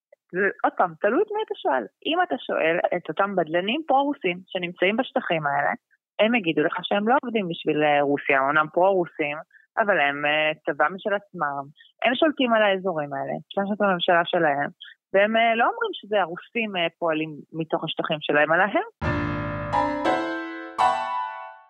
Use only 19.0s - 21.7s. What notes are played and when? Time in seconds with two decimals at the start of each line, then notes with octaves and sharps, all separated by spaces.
19.02 G#1 A#2 D4 D5
19.73 C4 D4 G#5 A#5 B5
20.05 E4 A4 C5 F#5
20.78 E5 F#5 G5 A5 B5 C#6